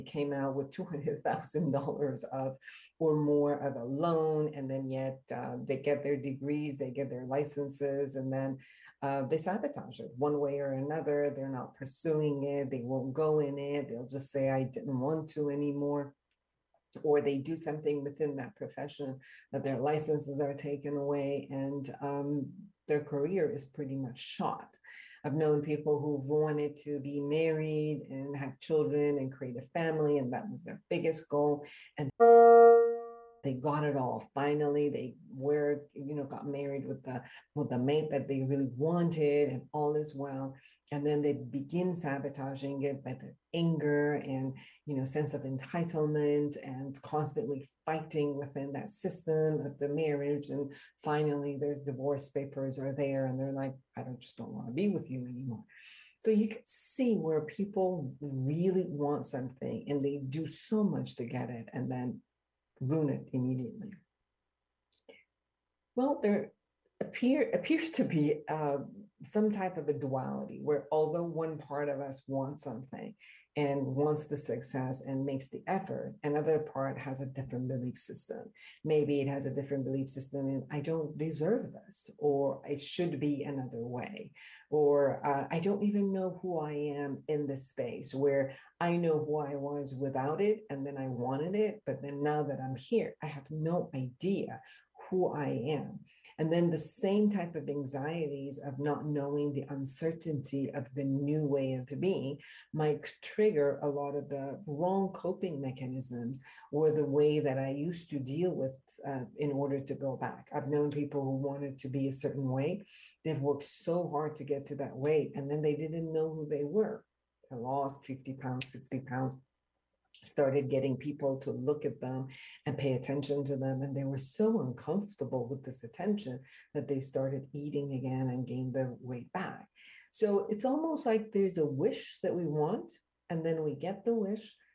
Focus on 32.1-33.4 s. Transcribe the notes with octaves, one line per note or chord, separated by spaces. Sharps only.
A#3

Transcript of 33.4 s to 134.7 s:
they got it all. Finally, they were, you know, got married with the with the mate that they really wanted, and all is well. And then they begin sabotaging it by their anger and you know sense of entitlement and constantly fighting within that system of the marriage. And finally, their divorce papers are there, and they're like, I don't just don't want to be with you anymore. So you can see where people really want something and they do so much to get it and then ruin it immediately. Well, there appear appears to be uh, some type of a duality where although one part of us wants something and wants the success and makes the effort another part has a different belief system. Maybe it has a different belief system and i don't deserve this or it should be another way or uh, i don't even know who i am in this space where i know who i was without it and then i wanted it but then now that i'm here i have no idea who I am. And then the same type of anxieties of not knowing the uncertainty of the new way of being might trigger a lot of the wrong coping mechanisms or the way that I used to deal with uh, in order to go back. I've known people who wanted to be a certain way. They've worked so hard to get to that weight, and then they didn't know who they were. I lost 50 pounds, 60 pounds started getting people to look at them and pay attention to them. And they were so uncomfortable with this attention that they started eating again and gained their weight back. So it's almost like there's a wish that we want, and then we get the wish,